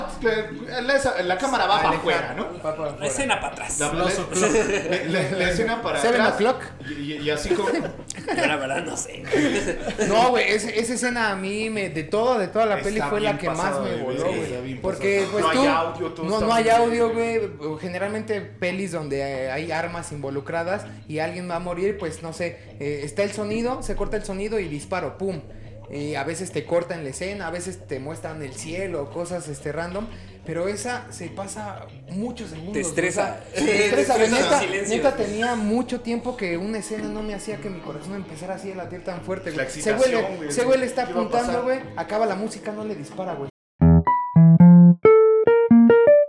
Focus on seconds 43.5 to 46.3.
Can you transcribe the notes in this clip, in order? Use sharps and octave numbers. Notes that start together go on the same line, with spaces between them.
E2
B5
E3
F3
A4
A#4
A#3
A#4
D5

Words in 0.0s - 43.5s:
Close la, la- esa- la cámara va para afuera, ¿no? va para La escena para atrás. La, Close la- o'clock. la- la- la escena para Seven atrás. o'clock. Y, y- y así como. Yo la verdad no sé. No, güey, esa, esa escena a mí, me, de toda, de toda la Está peli fue la que más me voló, güey. Porque, pues No hay tú. audio, todo no, no hay audio, güey. Generalmente pelis donde eh, hay armas involucradas y alguien va a morir, pues no sé. eh, está el sonido, se corta el sonido y disparo, pum. Y a veces te cortan la escena, a veces te muestran el cielo, cosas este random. Pero esa se pasa muchos segundos. Te estresa. o sea, te estresa, güey. Te estresa Neta, tenía mucho tiempo que una escena no me hacía que mi corazón empezara así a latir tan fuerte, La güey. Se huele, se huele, está ¿qué va a apuntando, güey. Acaba la música, no le dispara, güey.